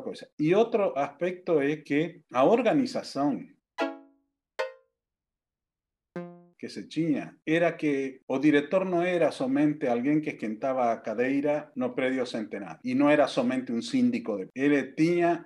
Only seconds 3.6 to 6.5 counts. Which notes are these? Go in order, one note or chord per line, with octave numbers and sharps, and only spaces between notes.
C#4 E4 A#4 E5 G#5 B5
A#4 C5 D#5 A5 F#6 G6
F3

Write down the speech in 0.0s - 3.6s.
cosa. Y otro aspecto es que la organización